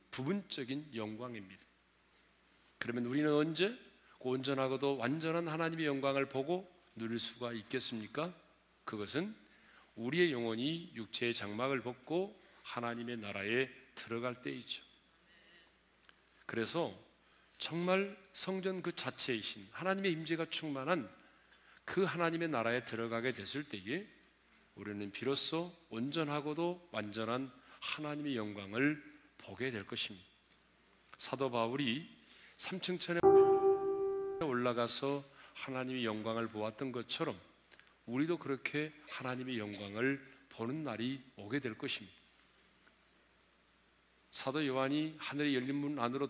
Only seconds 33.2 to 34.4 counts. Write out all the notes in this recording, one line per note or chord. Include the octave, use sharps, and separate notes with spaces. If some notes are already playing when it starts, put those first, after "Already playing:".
G4